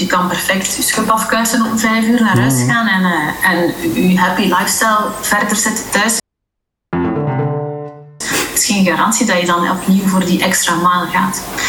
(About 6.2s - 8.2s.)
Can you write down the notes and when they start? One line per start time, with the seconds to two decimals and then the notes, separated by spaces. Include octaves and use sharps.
6.93 F2
7.04 A2
7.16 D3
7.27 C3
7.39 D3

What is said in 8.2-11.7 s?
Het is geen garantie dat je dan opnieuw voor die extra maal gaat.